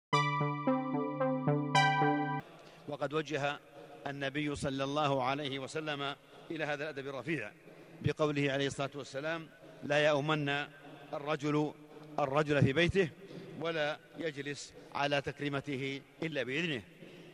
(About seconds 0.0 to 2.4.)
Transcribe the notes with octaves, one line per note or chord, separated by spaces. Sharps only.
D3 B5 D6
D3
C4
D3
C4
D3
D3 G5 B5
D3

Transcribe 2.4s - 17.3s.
وقد وجه النبي صلى الله عليه وسلم إلى هذا الأدب الرفيع بقوله عليه الصلاة والسلام لا يؤمن الرجل الرجل في بيته ولا يجلس على تكريمته إلا بإذنه.